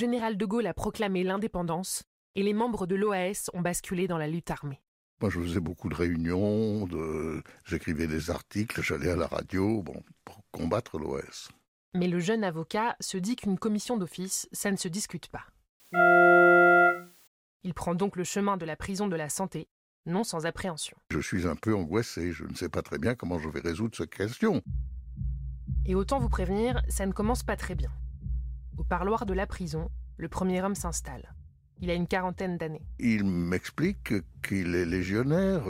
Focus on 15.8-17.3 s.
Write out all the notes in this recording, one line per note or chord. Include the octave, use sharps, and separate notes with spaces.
F3 E5 F5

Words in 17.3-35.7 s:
Il prend donc le chemin de la prison de la santé, non sans appréhension. Je suis un peu angoissé, je ne sais pas très bien comment je vais résoudre cette question. Et autant vous prévenir, ça ne commence pas très bien. Au parloir de la prison, le premier homme s'installe. Il a une quarantaine d'années. Il m'explique qu'il est légionnaire,